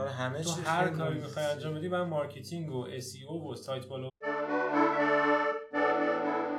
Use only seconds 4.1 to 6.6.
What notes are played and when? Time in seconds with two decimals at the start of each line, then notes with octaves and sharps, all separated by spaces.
4.22 D3 A3 D4 A4 D5
4.47 F#4 B4
4.73 E4 A4
4.90 E5
4.98 A4 D5
5.73 A2 E3 B3 D4 A4 D5
5.98 A4 D5
6.24 E4 A4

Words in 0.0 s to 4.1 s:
آره همه تو هر کاری می‌خوای انجام بدی باید مارکتینگ و SEO و سایت بالا